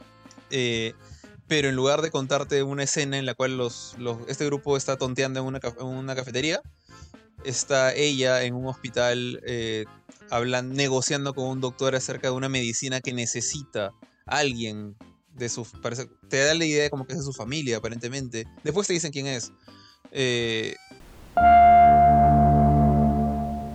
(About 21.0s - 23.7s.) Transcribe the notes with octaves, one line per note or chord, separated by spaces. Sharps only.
D2 F5